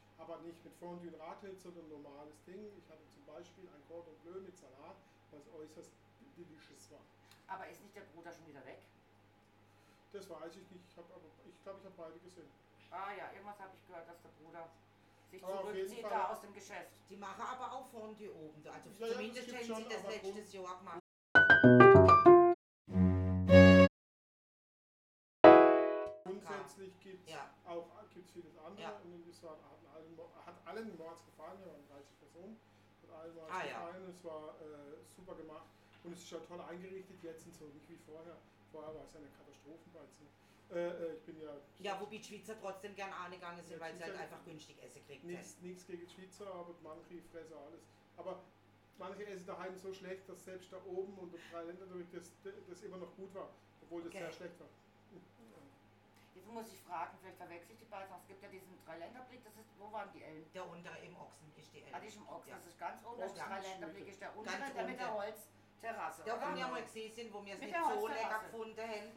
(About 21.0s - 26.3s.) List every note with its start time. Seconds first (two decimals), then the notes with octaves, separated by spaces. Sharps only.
21.35 F#6
21.50 G6
21.64 B2
21.80 G4
21.95 F#2
22.08 D6
22.26 F4
22.90 F#2
23.48 F#2 C#5
25.44 E4 F#4 G#4 B4 D#5 E5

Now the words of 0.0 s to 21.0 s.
Aber nicht mit Fondue und Raclette, sondern ein normales Ding. Ich hatte zum Beispiel ein Cordon Bleu mit Salat, was äußerst delicious war. Aber ist nicht der Bruder schon wieder weg? Das weiß ich nicht. Ich, aber, ich glaube, ich habe beide gesehen. Ah ja, irgendwas habe ich gehört, dass der Bruder sich zurückzieht da aus dem Geschäft. Die machen aber auch Fondue oben. Also Ja, ja, zumindest das haben gibt's sie schon, das letztes Jahr gemacht.